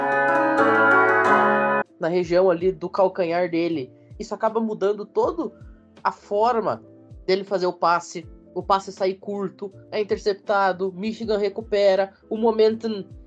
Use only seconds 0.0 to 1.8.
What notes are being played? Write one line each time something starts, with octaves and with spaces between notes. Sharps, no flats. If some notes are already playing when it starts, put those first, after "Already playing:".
Already playing: C#3 B3 B4 C#5
G#4
E4
D#4
A2 E3 A3 C#4
E4
F#4
G#4
C#3 G#3 B3 B4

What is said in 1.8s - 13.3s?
na região ali do calcanhar dele. Isso acaba mudando todo a forma dele fazer o passe. O passe sair curto, é interceptado, Michigan recupera, o momentum